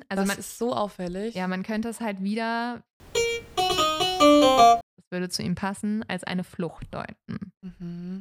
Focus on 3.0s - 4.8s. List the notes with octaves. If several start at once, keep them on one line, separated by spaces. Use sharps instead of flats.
A#4
F#4
F#4
D#4
F#4
D4
C4
A#3